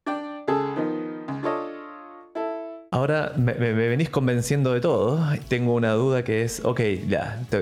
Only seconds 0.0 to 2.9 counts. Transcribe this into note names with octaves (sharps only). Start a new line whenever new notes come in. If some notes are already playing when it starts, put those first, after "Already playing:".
D4 D5 G5
C#2 C#3 G#4 A4
D#3 F3 B3 D#4
C#2
D4 F4 A4 C#5 D#5
E4 A4